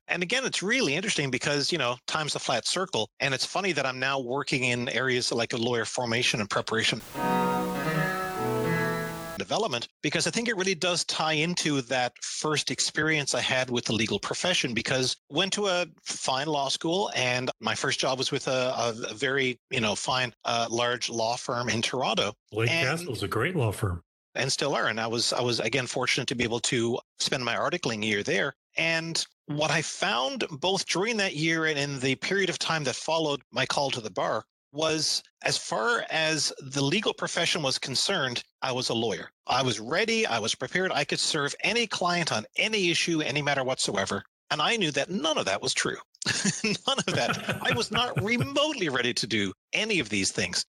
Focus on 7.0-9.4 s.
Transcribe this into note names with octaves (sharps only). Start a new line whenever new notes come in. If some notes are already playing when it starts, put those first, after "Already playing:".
C#3 F#3 B3 D#4
C#3
D#3
F#3
B2 A3 E4
E3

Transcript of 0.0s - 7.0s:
And again, it's really interesting because, you know, time's a flat circle. And it's funny that I'm now working in areas like a lawyer formation and preparation